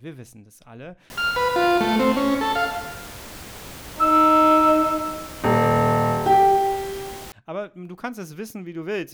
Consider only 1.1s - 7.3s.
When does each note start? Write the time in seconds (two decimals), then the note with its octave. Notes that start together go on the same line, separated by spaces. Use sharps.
1.18 F6
1.36 B4
1.56 F4
1.80 A3
1.99 C4
2.16 C#4
2.41 A4
2.55 F5
4.01 D#4 E6
5.44 D#1
6.26 G4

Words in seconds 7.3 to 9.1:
Aber du kannst es wissen, wie du willst.